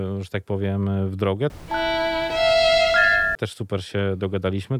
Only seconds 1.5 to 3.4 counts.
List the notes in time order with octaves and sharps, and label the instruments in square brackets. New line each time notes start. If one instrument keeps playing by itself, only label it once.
[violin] E4 [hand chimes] A5 F#6
[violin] E5 F5
[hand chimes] F6 G#6 A6